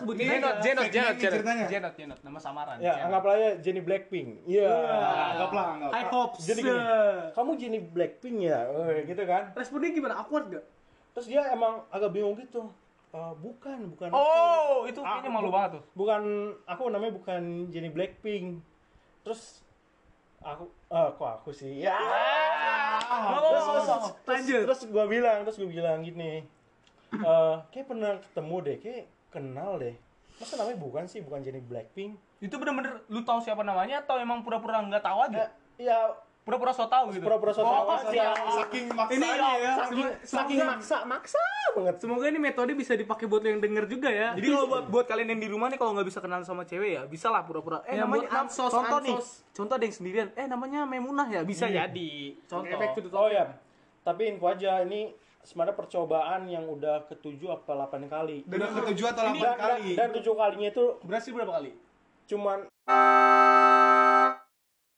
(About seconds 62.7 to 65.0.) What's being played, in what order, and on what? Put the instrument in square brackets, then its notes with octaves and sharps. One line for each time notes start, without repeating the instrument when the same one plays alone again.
[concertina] C4 G4 D#5 F#5 A5 E6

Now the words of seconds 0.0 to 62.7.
sebutin Jenot, aja. Jenot, Jenot, Jenot. Jenot, Jenot, nama samaran. Ya, Jenot. anggaplah ya Jenny Blackpink. Iya. Anggaplah, anggap. High hopes. Jadi gini, kamu Jenny Blackpink ya? Oh, gitu kan. Responnya gimana? Awkward gak? Terus dia emang agak bingung gitu. "Eh, bukan, bukan. aku. Oh, itu kayaknya malu banget tuh. Bukan aku namanya bukan Jenny Blackpink. Terus aku eh kok aku sih? Ya. Nggak Terus, terus, terus, terus gue bilang, terus gue bilang gini, eh kayak pernah ketemu deh, kayak kenal deh. Masa namanya bukan sih, bukan Jenny Blackpink? Itu bener-bener lu tahu siapa namanya atau emang pura-pura nggak tahu aja? Ya, Pura-pura so tahu gitu. pura-pura so Oh, tahu siap. aja. Saking maksanya ya. Saking, saking maksa, maksa banget. Semoga ini metode bisa dipakai buat lo yang denger juga ya. Jadi kalau buat buat kalian yang di rumah nih kalau nggak bisa kenal sama cewek ya, bisa lah pura-pura. Eh Eh, namanya ansos, contoh nih. Contoh ada yang sendirian. Eh, namanya Memunah ya? Bisa Iya. jadi. Contoh. Back to the Oh ya, tapi info aja ini sebenarnya percobaan yang udah ketujuh apa 8 kali. Udah ketujuh atau Dan, delapan kali. dan, dan tujuh kalinya itu Berhasil berapa kali? cuman